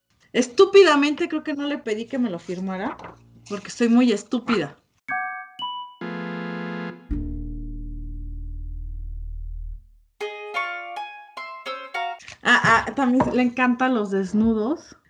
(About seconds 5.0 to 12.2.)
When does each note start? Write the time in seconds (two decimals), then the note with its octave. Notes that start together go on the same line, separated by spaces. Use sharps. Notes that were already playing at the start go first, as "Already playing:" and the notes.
5.08 F#5 D6 G6 G#6 C#7
5.59 B5 F#7
6.01 F3 A3 B3 F4 G#4
7.11 D#1 D4
10.21 G#4 D#5
10.54 F4 D5 F5 C#6
10.96 G#5
11.37 E5 C6
11.66 C#4 C5 E6
11.94 F#4 F5 A#5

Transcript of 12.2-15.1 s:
Ah, ah, también le encantan los desnudos.